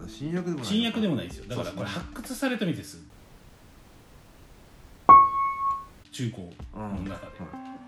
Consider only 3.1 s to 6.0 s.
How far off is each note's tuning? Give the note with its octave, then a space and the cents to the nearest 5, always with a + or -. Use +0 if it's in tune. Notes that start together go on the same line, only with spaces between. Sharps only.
C#6 -20